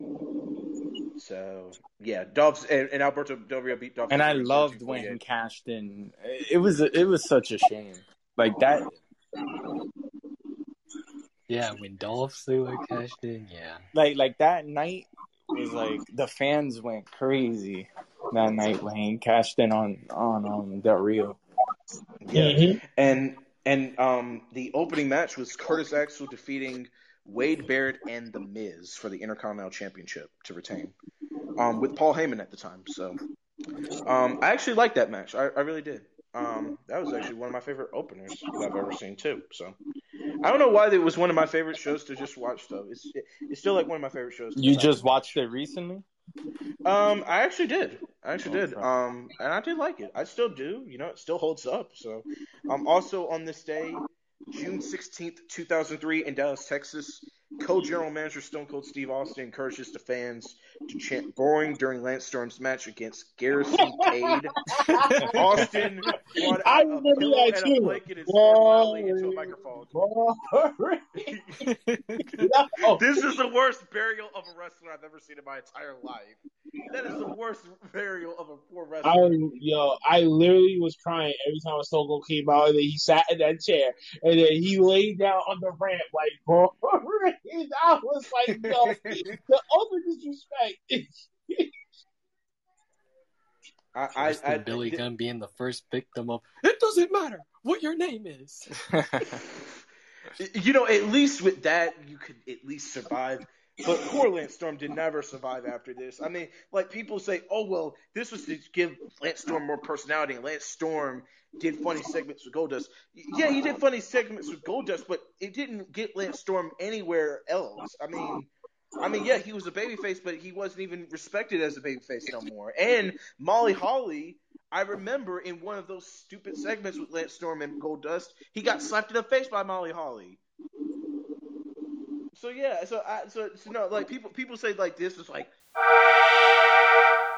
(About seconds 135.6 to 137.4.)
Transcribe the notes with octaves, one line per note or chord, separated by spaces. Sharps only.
A#4 E5 F#5 G5 D6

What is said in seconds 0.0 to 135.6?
So yeah, Dolph and, and Alberto Del Rio beat Dolph. And I Ziggler in loved when he cashed in. It was it was such a shame. Like that. Yeah, when Dolph Ziggler cashed in, yeah. Like like that night was like the fans went crazy that night when he cashed in on on um Del Rio. Yeah, Mhm. and and um the opening match was Curtis Axel defeating Wade Barrett and The Miz for the Intercontinental Championship to retain, um with Paul Heyman at the time. So, um I actually liked that match. I, I really did. Um that was actually one of my favorite openers that I've ever seen too. So. I don't know why it was one of my favorite shows to just watch though. It's it, it's still like one of my favorite shows. to You just watched it recently? um, I actually did. I actually did. Um, and I did like it. I still do. You know, it still holds up. So, um, also on this day, June sixteenth, two thousand three, in Dallas, Texas, Co-general manager Stone Cold Steve Austin encourages the fans to chant "boring" during Lance Storm's match against Garrison Cade. Austin brought I out a remember pillow that and too. a blanket and started into a microphone. No. This is the worst burial of a wrestler I've ever seen in my entire life. That is the worst burial of a poor wrestler. I yo, I literally was crying every time Stone Cold came out, and then he sat in that chair, and then he laid down on the ramp like, bro. I was like, yo, the ultimate disrespect. I, I, I, Billy th- Gunn being the first victim of it doesn't matter what your name is. You know, at least with that, you could at least survive. But poor Lance Storm did never survive after this. I mean, like people say, oh well, this was to give Lance Storm more personality, and Lance Storm did funny segments with Goldust. Yeah, he did funny segments with Goldust, but it didn't get Lance Storm anywhere else. I mean, I mean, yeah, he was a babyface, but he wasn't even respected as a babyface no more. And Molly Holly, I remember in one of those stupid segments with Lance Storm and Goldust, he got slapped in the face by Molly Holly. So yeah, so I so, so no, like people people say like this was like